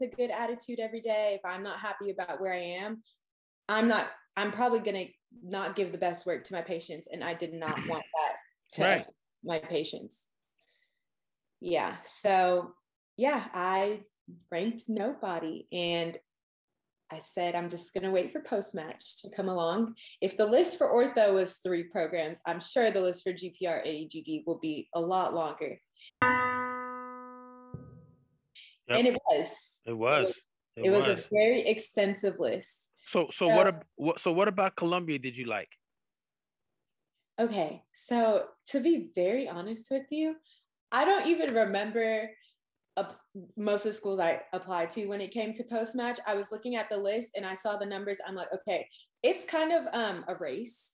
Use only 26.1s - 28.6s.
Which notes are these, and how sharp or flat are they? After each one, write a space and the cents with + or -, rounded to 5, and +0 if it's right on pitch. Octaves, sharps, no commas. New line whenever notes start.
B3 +20 A5 +45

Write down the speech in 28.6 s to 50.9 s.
Yep. And it was. It was. It, it was. was. a very extensive list. So, so, so what, what? So, what about Columbia? Did you like? Okay, so to be very honest with you, I don't even remember most of the schools I applied to when it came to post match, I was looking at the list and I saw the numbers. I'm like, okay, it's kind of um, a race